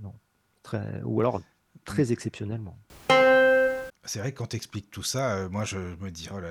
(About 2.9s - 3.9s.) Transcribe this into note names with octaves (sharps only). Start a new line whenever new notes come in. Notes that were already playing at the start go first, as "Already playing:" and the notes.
C4